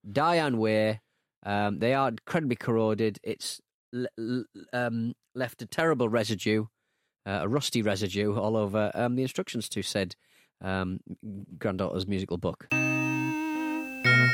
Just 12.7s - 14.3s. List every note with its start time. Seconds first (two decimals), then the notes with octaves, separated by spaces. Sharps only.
12.71 C3 D#4 E7
13.55 C4
14.05 B2 A3 B3 F6 A#6 C#7